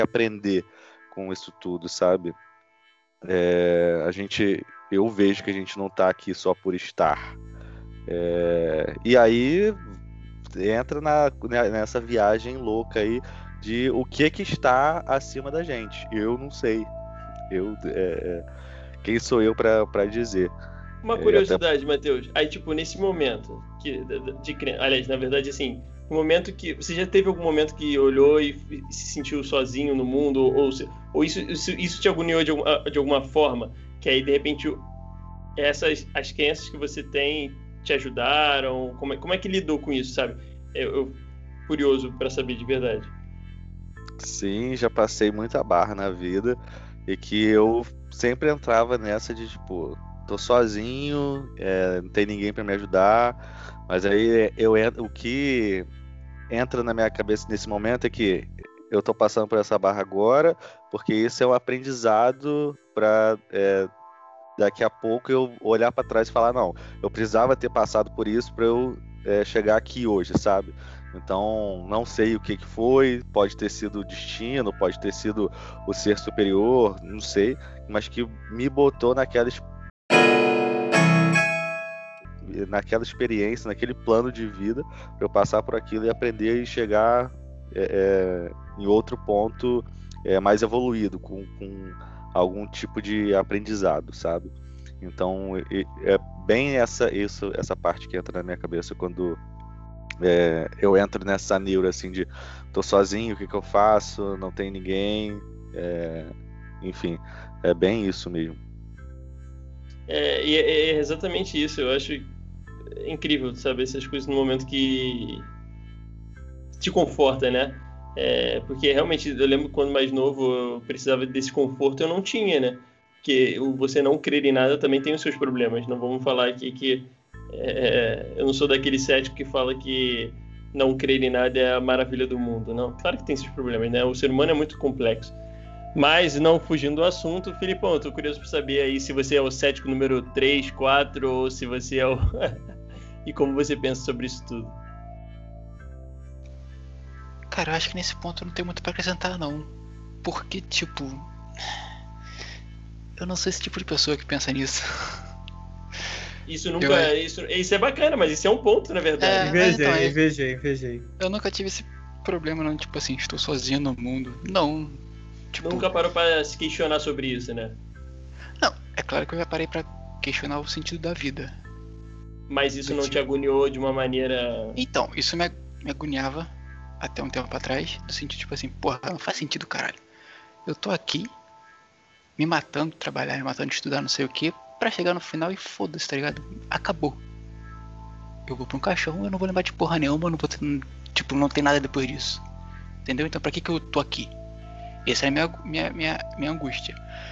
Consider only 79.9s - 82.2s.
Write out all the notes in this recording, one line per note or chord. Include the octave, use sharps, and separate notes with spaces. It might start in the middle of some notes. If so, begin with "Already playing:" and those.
C#2 B2 D3 A#4 B4 G#5
C2 E3 A4 C#5 G#5 C#6
E5 G#5 C#6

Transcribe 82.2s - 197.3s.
naquela experiência, naquele plano de vida, para eu passar por aquilo e aprender e chegar é, é, em outro ponto é, mais evoluído, com, com algum tipo de aprendizado, sabe? Então é bem essa isso, essa parte que entra na minha cabeça quando é, eu entro nessa neura assim de tô sozinho, o que, que eu faço? Não tem ninguém. É, enfim, é bem isso mesmo. É, é, é exatamente isso. Eu acho incrível saber essas coisas no momento que te conforta, né? É, porque realmente eu lembro quando mais novo eu precisava desse conforto, eu não tinha, né? que você não crer em nada também tem os seus problemas. Não vamos falar aqui que é, eu não sou daquele cético que fala que não crer em nada é a maravilha do mundo. Não, claro que tem esses problemas, né? O ser humano é muito complexo. Mas, não fugindo do assunto, Filipão, eu tô curioso para saber aí se você é o cético número 3, 4 ou se você é o. e como você pensa sobre isso tudo. Cara, eu acho que nesse ponto não tem muito para acrescentar, não. Porque, tipo eu não sou esse tipo de pessoa que pensa nisso. Isso nunca. Eu... Isso, isso é bacana, mas isso é um ponto, na verdade. É, invejei, então, invejei, invejei. Eu nunca tive esse problema, não, tipo assim, estou sozinho no mundo. Não. Tipo... Nunca parou pra se questionar sobre isso, né? Não, é claro que eu já parei pra questionar o sentido da vida. Mas isso não te agoniou de uma maneira. Então, isso me, me agoniava até um tempo atrás, do sentido tipo assim, porra, não faz sentido, caralho. Eu tô aqui, me matando, trabalhar, me matando, estudar, não sei o que, para chegar no final e foda-se, tá ligado? Acabou. Eu vou pra um caixão, eu não vou lembrar de porra nenhuma, não vou ter, tipo, não tem nada depois disso. Entendeu? Então pra que que eu tô aqui? Essa é a minha, minha, minha, minha angústia.